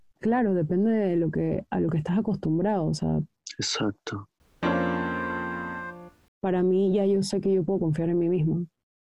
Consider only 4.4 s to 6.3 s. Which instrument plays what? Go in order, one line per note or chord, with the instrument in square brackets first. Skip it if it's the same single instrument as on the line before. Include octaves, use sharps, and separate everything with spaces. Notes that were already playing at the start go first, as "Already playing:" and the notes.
[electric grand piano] F2 A#3 C#4 [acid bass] F3 [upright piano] D4 F4 C#5 [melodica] C5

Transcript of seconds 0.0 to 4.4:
claro, depende de lo que, a lo que estás acostumbrado, o sea. Exacto.